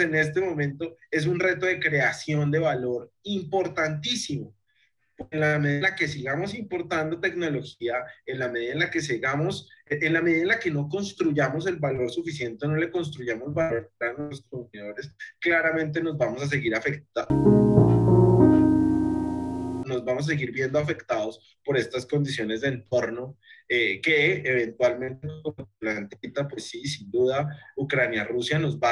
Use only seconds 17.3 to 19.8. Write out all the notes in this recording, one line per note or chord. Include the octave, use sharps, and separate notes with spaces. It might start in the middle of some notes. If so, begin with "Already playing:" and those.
Already playing: C#2 D#4
B2 G#3
A#1
A#2 F#3
F2 D#4